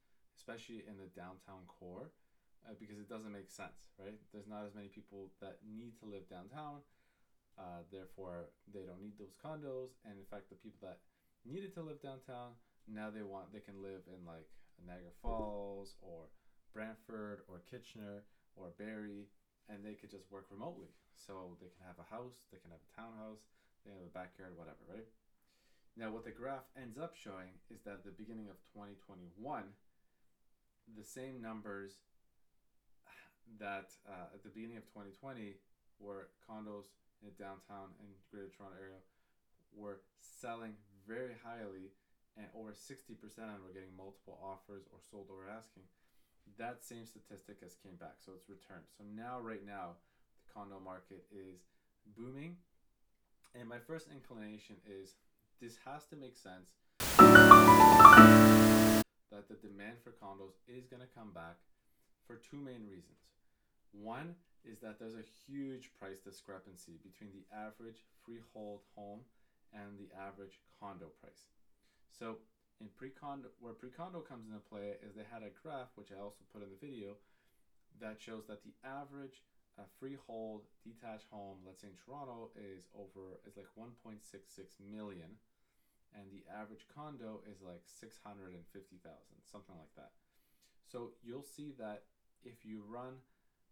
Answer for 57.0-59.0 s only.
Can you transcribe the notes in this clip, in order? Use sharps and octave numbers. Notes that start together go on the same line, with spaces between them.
A2 F#3 D4 E6
F#6
D6
B5
A5
A5
E6
D6
F#6
A2 A3 D4 E6